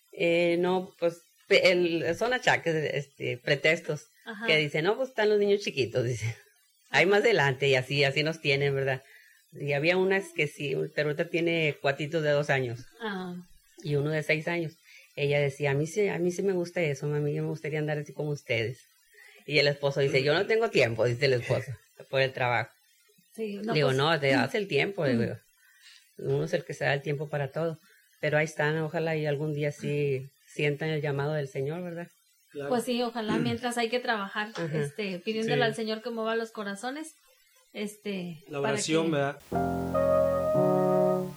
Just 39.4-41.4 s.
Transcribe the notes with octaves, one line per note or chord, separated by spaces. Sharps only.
F1 G4 F5
C#5 D#5
D3 F#3